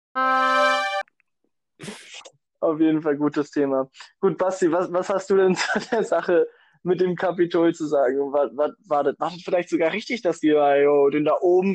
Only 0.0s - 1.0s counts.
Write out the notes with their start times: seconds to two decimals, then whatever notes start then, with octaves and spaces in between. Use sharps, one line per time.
0.17 C4 D5 G5